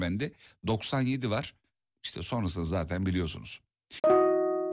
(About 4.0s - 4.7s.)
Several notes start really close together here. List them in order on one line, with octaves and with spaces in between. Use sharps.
D#5 E4 F#4